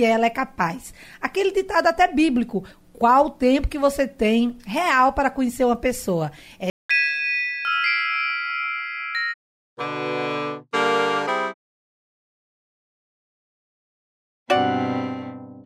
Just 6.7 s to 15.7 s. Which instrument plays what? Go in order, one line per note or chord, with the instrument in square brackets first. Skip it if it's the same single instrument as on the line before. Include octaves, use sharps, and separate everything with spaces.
[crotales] G#6 B6 D#7 E7
E6 F6
C7 D7
A#6
[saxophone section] B2 D3
D3 G3 A#3
G3 C4 E4 G#4
[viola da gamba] G2 B2 C4 [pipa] F#4 D5 F#5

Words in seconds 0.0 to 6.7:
ela é capaz. Aquele ditado até bíblico, qual o tempo que você tem real para conhecer uma pessoa? É